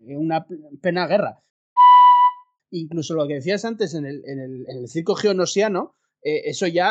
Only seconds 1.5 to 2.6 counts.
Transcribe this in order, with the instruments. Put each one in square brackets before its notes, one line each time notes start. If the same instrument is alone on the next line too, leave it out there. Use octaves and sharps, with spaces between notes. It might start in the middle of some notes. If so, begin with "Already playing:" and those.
[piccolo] B5